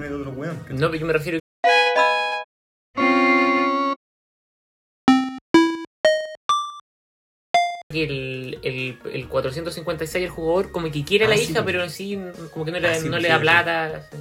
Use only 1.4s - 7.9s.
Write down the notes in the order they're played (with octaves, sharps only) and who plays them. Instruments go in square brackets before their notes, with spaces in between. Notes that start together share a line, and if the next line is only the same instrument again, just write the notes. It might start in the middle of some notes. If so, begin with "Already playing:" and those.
[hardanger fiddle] B4 G#5 [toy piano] F5
[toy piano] D#5 B5 E6 [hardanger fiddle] G#5
[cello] C4 F4 [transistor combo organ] C#4
[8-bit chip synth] C4
E4
D#5
D6
F5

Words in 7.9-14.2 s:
que el, el, el 456, el jugador, como que quiere a la Ah, sí, hija, pero en sí, como que no le, Ah, sí, no le da plata.